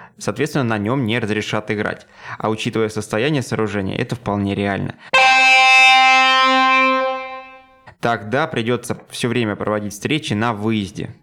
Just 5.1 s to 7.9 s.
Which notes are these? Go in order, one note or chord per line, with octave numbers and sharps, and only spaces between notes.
C5 G5